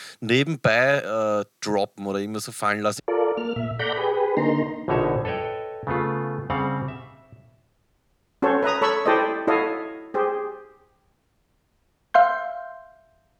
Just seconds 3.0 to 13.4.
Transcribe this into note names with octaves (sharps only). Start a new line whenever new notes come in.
F4 A4 A#4 D5
A#3 F6
A#2 E5
A4 D5 F#5 A#5 B5 G6
G4 G#4 B4
D3 A#3 D#4 A#5 C6
A#1 B2 D3 D#4 C#5 E5
A4 B4 C#5 D#5 G5
C#3 A3 B3 F4
C#3 G3 C4 F5 F#5
E5
C#4 F#4 A4 C5 C#5
B4 E5 A#5 D#6
A4 C#5 B5 C#6 E6
E4 G4 A4 C5 D5 D#5
E4 F#4 A4 C#5 D#5 F5
G4 G#4 C5
E5 F5 C6 G6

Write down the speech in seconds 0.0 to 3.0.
nebenbei äh, droppen oder immer so fallen lassen.